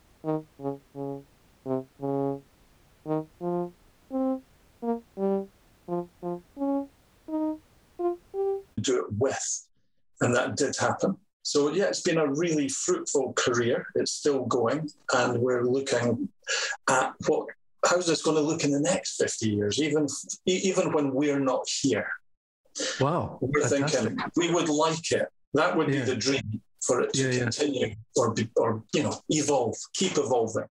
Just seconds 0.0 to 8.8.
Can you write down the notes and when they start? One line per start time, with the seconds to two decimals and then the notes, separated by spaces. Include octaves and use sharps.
0.25 D#3
0.60 C#3
0.95 C#3
1.66 C3
2.01 C#3
3.07 D#3
3.42 F3
4.12 C4
4.83 A#3
5.18 G3
5.88 F3
6.23 F3
6.58 C#4
7.29 D#4
7.99 F4
8.34 G4